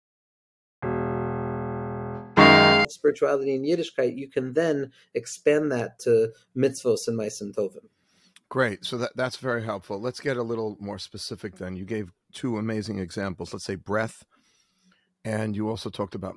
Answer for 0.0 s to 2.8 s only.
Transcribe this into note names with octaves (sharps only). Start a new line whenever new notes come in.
E1
F#2 D#3 G#3 F5 C#6